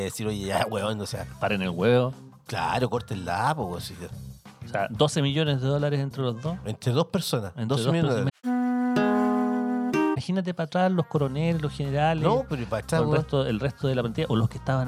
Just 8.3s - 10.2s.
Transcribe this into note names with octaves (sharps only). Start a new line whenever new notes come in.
B3
G#3
D#4 G4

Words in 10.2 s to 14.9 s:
Imagínate para atrás los coroneles, los generales. No, pero para atrás, el, resto, el resto de la plantilla, o los que estaban